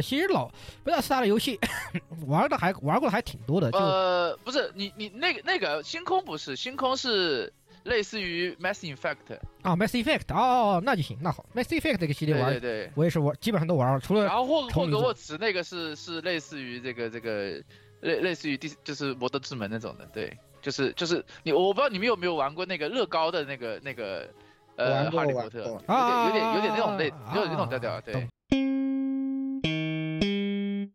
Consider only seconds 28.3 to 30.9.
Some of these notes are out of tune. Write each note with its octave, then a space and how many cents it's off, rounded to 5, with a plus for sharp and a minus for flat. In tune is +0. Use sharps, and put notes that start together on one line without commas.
C4 +45
D#3 +25
G3 +40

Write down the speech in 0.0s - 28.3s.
其实老贝塔斯达的游戏玩的还玩过的还挺多的。就呃，不是你你那个那个星空不是星空是 类似于 Mass Effect 啊，Mass Effect 哦哦哦，那就行，那好，Mass Effect 这个系列玩，对对对我也是玩，基本上都玩了，除了然后霍霍格沃茨那个是是类似于这个这个 类类似于第就是魔德之门那种的，对，就是就是你我不知道你们有没有玩过那个乐高的那个那个呃哈利波特，有点有点有点那种类啊有点那种调调，对懂。